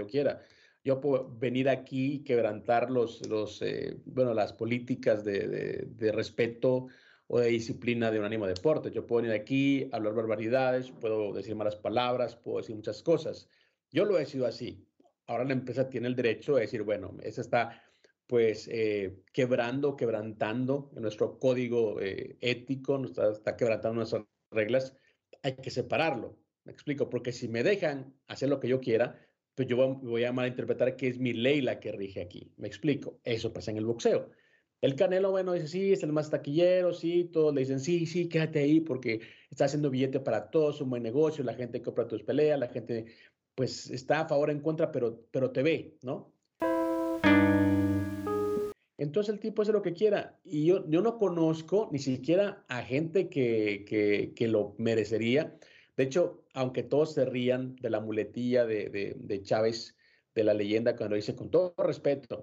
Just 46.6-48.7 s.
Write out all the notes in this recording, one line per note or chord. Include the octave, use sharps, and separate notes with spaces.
E4 C5
G2 D4 D#4 G#6
G#4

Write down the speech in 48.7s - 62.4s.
Entonces el tipo hace lo que quiera. Y yo, yo no conozco ni siquiera a gente que, que, que lo merecería. De hecho, aunque todos se rían de la muletilla de, de, de Chávez, de la leyenda cuando dice con todo respeto.